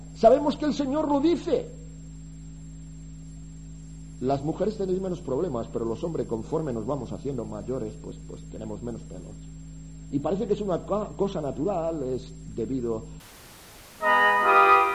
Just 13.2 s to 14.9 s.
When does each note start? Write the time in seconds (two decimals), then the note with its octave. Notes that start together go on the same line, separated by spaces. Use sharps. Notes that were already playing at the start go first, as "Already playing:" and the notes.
14.02 G#3 B3 D#5 A#5 B5
14.44 F4 G4 B4 D#6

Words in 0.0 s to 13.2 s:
sabemos que el Señor lo dice. Las mujeres tenéis menos problemas, pero los hombres, conforme nos vamos haciendo mayores, pues, pues tenemos menos pelos. Y parece que es una cosa natural, es debido